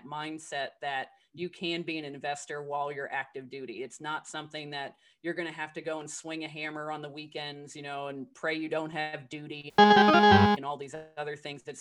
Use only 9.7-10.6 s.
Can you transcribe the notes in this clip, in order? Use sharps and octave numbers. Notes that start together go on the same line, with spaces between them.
G#3 G#4
G#4
G#3 G4
D#4
G#3 F4
G#4
G2 G4